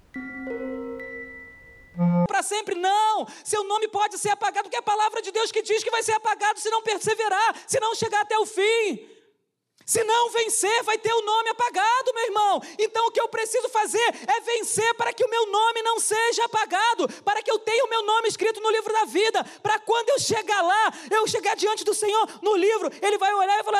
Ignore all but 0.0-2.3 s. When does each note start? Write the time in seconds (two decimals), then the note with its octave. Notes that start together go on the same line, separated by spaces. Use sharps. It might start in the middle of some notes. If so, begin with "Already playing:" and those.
0.14 C4 B6
0.47 A#4 C5
1.00 B6
1.97 F3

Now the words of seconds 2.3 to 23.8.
para sempre. Não, seu nome pode ser apagado, porque é a palavra de Deus que diz que vai ser apagado se não perseverar, se não chegar até o fim. Se não vencer, vai ter o nome apagado, meu irmão. Então o que eu preciso fazer é vencer para que o meu nome não seja apagado, para que eu tenha o meu nome escrito no livro da vida, para quando eu chegar lá, eu chegar diante do Senhor no livro, ele vai olhar e falar